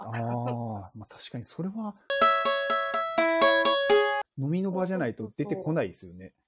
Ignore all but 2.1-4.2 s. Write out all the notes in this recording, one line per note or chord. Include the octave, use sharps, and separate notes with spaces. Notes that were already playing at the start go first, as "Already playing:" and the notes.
Already playing: C#5
E5
C#5
E5
E5
E4
C#5
C#5
G#4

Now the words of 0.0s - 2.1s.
ああ、まあ確かにそれは